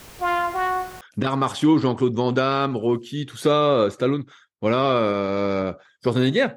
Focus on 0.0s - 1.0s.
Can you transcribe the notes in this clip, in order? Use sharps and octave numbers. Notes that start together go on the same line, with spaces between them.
F4
F#4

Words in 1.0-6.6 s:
d'arts martiaux, Jean-Claude Van Damme, Rocky, tout ça, euh, Stallone, voilà, euh, Schwarzenegger.